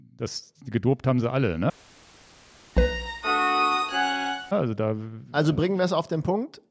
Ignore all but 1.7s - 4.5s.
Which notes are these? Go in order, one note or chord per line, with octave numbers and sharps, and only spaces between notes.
A#1 B4 A#5
A3 D4 F#4 D#6
F#3 C#4 F#5 G#5 F#6